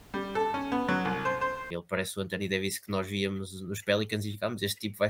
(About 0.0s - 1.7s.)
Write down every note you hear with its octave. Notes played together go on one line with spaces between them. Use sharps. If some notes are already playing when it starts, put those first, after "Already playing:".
G3
A4
C#4
B3
F#3
C2
C5
C5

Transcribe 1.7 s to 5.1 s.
Ele parece o Anthony Davis que nós víamos nos Pelicans e ficámos, este tipo vai